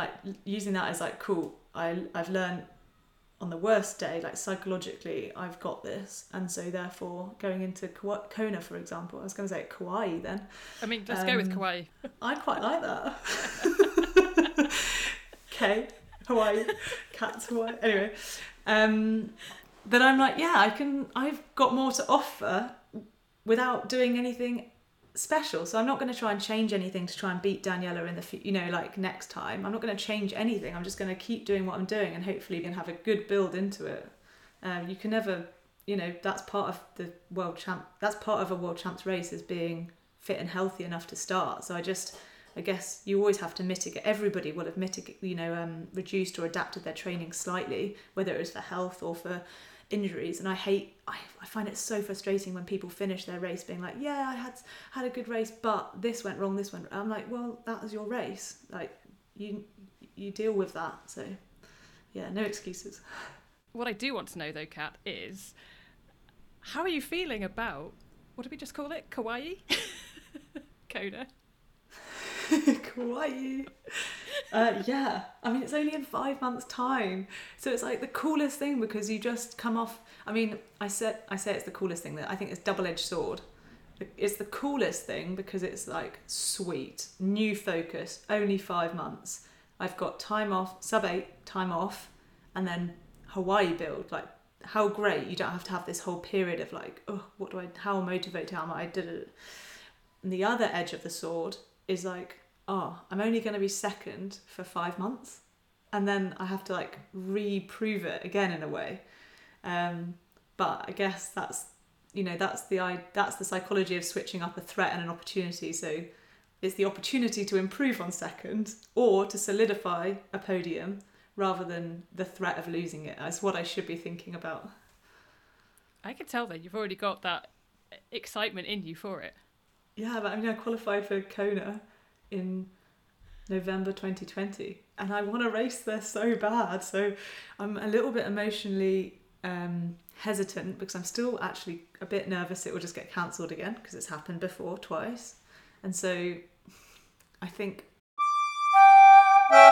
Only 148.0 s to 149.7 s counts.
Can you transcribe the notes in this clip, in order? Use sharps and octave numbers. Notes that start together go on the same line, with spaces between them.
D6
G5
C#4 E5 G5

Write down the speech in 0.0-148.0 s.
like using that as like cool. I I've learned on the worst day, like psychologically, I've got this, and so therefore going into Kona, for example, I was going to say Kauai then. I mean, let's go with Um, Kauai. I quite like that. okay, Hawaii, cats Hawaii. Anyway, um, then I'm like, yeah, I can. I've got more to offer without doing anything special. So I'm not going to try and change anything to try and beat Daniela in the, you know, like next time. I'm not going to change anything. I'm just going to keep doing what I'm doing, and hopefully, can have a good build into it. Um, you can never, you know, that's part of the world champ. That's part of a world champs race is being fit and healthy enough to start. So I just, I guess you always have to mitigate. Everybody will have mitigated, you know, um, reduced or adapted their training slightly, whether it was for health or for injuries. And I hate, I, I find it so frustrating when people finish their race being like, yeah, I had had a good race, but this went wrong, this went. I'm like, well, that was your race. Like you, you deal with that. So yeah, no excuses. What I do want to know, though, Kat, is how are you feeling about what did we just call it? Kawaii? Kona? Kawaii. Uh, yeah, I mean, it's only in five months' time, so it's like the coolest thing because you just come off. I mean, I said I say it's the coolest thing that I think it's double-edged sword. It's the coolest thing because it's like sweet, new focus, only five months. I've got time off, sub eight time off, and then Hawaii build. Like, how great! You don't have to have this whole period of like, oh, what do I? How motivated am I? I did it. And the other edge of the sword is like, oh, I'm only going to be second for five months, and then I have to like reprove it again in a way. Um, but I guess that's you know that's the I that's the psychology of switching up a threat and an opportunity. So it's the opportunity to improve on second or to solidify a podium rather than the threat of losing it. That's what I should be thinking about. I can tell that you've already got that excitement in you for it. Yeah, but I mean, I qualified for Kona in November 2020, and I want to race there so bad. So I'm a little bit emotionally um, hesitant because I'm still actually a bit nervous it will just get cancelled again because it's happened before twice. And so I think